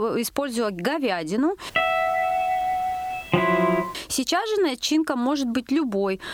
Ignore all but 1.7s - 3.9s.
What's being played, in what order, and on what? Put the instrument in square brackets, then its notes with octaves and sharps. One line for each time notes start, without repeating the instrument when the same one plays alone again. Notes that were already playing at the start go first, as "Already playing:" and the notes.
[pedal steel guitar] E5 [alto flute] F#5
[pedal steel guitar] F3 F#3 E4 [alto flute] C6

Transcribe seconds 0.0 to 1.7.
используя говядину.